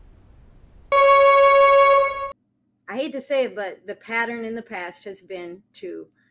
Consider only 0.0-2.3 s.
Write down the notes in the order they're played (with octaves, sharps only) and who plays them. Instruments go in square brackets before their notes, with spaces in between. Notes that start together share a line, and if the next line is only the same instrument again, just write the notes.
[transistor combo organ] C#5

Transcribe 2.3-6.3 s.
I hate to say it, but the pattern in the past has been to